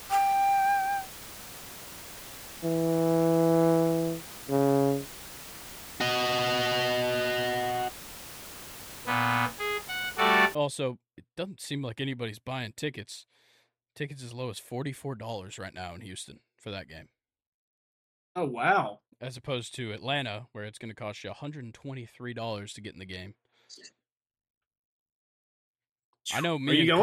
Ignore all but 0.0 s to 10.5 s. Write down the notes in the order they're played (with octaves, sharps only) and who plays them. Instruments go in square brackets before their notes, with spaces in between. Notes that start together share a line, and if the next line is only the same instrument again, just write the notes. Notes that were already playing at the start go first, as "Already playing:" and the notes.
[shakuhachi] G5
[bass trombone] E3
C#3
[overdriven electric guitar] F#4 D#5
[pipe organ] A#2 B3
G#4
F#5
G3 A3 F#4 A4 D5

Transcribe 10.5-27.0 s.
also, it doesn't seem like anybody's buying tickets. Tickets as low as $44 right now in Houston for that game, Oh wow. as opposed to Atlanta, where it's going to cost you $123 to get in the game. I know me and going?